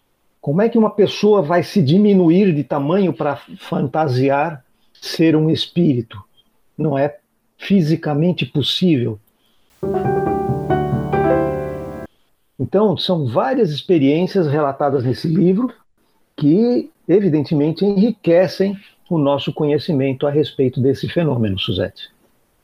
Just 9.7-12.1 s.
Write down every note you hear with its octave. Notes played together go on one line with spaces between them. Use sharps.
D2 G3 G4
F#4 F#5
D3 F#3 G4 G5
G4 G5
D2 G4 G5
D3 F#3
D2 F#4 F#5
D3 F#3
D2 G4 G5
E4 E5
C5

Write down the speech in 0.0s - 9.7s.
como é que uma pessoa vai se diminuir de tamanho para fantasiar ser um espírito? Não é fisicamente possível.